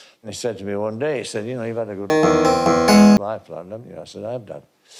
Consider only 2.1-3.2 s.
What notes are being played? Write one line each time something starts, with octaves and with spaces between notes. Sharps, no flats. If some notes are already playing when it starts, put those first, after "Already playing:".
Already playing: D#3
E2
C4
E2
G#3 F#5